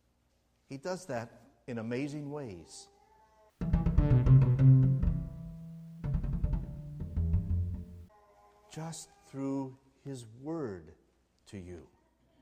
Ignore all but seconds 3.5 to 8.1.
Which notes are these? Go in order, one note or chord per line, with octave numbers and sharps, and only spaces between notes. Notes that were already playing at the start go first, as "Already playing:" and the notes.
E3
E3
E3
D3
B2
C3
B2
C3
F3
D3
E3
D3
E3
D3
E3
D3
E3
D3
F2
E2
G2
F2
F2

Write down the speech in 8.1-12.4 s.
just through His Word to you.